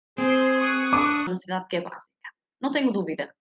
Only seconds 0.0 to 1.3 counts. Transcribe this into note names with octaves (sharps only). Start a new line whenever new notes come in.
C4 G#4 C5 C6
C#6 D#6 F#6
D4 D6